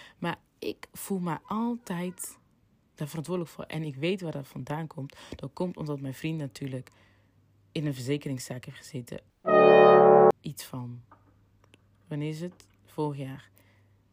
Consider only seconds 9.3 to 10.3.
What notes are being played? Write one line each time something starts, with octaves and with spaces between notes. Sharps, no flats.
D2 D3 F#3 D#5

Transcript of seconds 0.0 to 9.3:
Maar ik voel me altijd daar verantwoordelijk voor. En ik weet waar dat vandaan komt. Dat komt omdat mijn vriend natuurlijk in een verzekeringszaak heeft gezeten.